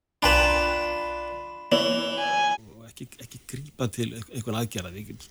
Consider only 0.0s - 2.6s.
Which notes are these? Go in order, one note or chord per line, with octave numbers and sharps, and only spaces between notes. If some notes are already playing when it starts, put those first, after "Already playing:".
B1 D4 F4 B4 G5 A#5 B5 E7
E3 A#3 E4 C#5 F#7
G#5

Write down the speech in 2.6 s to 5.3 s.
og, ekki, ekki grípa til einhvern aðgerða. Við